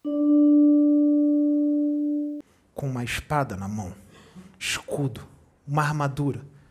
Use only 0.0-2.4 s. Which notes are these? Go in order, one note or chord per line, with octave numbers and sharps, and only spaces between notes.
D4 D5